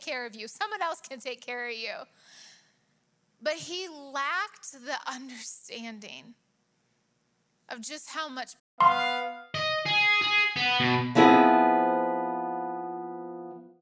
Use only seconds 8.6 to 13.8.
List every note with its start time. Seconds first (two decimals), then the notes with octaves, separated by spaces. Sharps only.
8.81 B3 F5 C6
9.55 D#5
9.86 G#4
10.21 G#4
10.56 B3
10.80 B2
11.15 F3 B3 C4 E4 G#4